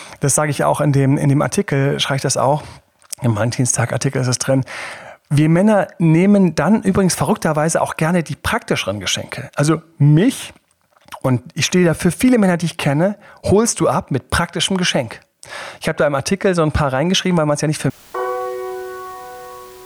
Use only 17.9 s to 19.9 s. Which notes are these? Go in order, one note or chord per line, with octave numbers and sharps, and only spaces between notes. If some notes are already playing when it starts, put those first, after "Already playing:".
F#4 B4 F#5